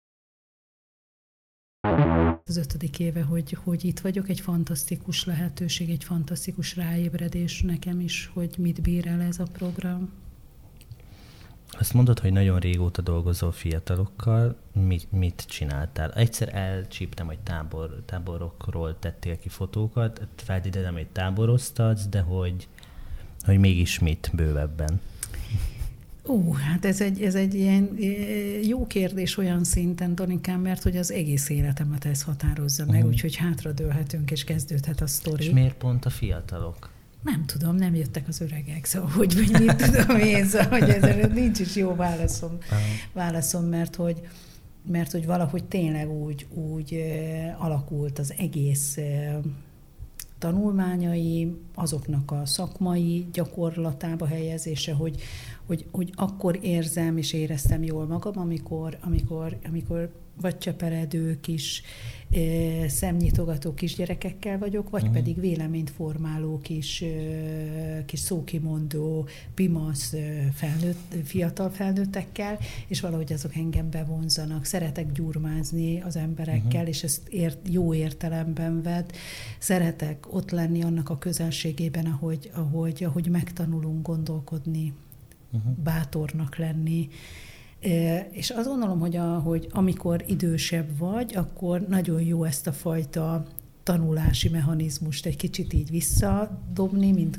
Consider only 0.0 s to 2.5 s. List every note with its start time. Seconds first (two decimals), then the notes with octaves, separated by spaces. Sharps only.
1.84 G#2
1.91 E2
1.98 D3
2.05 E2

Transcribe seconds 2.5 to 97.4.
az ötödik éve, hogy, hogy itt vagyok, egy fantasztikus lehetőség, egy fantasztikus ráébredés nekem is, hogy mit bír el ez a program. Azt mondod, hogy nagyon régóta dolgozol fiatalokkal. Mit, mit csináltál? Egyszer elcsíptem, hogy tábor, táborokról tettél ki fotókat. Feltételezem, hogy táboroztatsz, de hogy, hogy mégis mit bővebben? Ó, hát ez egy, ez egy ilyen jó kérdés olyan szinten, Tonikám, mert hogy az egész életemet ez határozza meg, uh-huh. úgyhogy hátradőlhetünk, és kezdődhet a sztori. És miért pont a fiatalok? Nem tudom, nem jöttek az öregek, szóval hogy vagy mit tudom én, szóval hogy ezzel nincs is jó válaszom, válaszom mert hogy, mert hogy valahogy tényleg úgy, úgy alakult az egész tanulmányai, azoknak a szakmai gyakorlatába helyezése, hogy, hogy, hogy akkor érzem és éreztem jól magam, amikor, amikor, amikor vagy cseperedő kis e, szemnyitogató kisgyerekekkel vagyok, vagy uh-huh. pedig véleményt formáló kis, kis szókimondó, pimasz felnőtt, fiatal felnőttekkel, és valahogy azok engem bevonzanak. Szeretek gyurmázni az emberekkel, uh-huh. és ezt ért, jó értelemben vett. Szeretek ott lenni annak a közelségében, ahogy, ahogy, ahogy megtanulunk gondolkodni, uh-huh. bátornak lenni, és azt gondolom, hogy, a, hogy amikor idősebb vagy, akkor nagyon jó ezt a fajta tanulási mechanizmust egy kicsit így visszadobni, mint